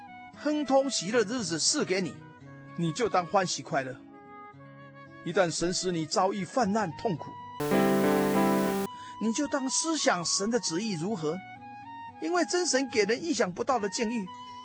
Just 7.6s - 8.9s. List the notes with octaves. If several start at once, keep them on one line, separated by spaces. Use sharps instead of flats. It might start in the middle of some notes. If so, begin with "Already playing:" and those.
Already playing: D3
G3 C4 E4
D3
G3 C4 E4
G3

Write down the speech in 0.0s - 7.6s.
亨通喜乐的日子赐给你，你就当欢喜快乐；一旦神使你遭遇泛滥痛苦，